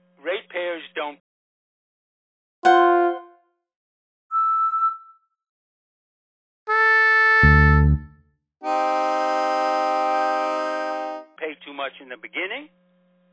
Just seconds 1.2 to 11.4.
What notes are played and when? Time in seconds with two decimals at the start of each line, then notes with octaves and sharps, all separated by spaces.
2.65 F4 C5 F#5
4.30 E6
6.70 A4
7.43 D2
8.64 C4 D#4 G4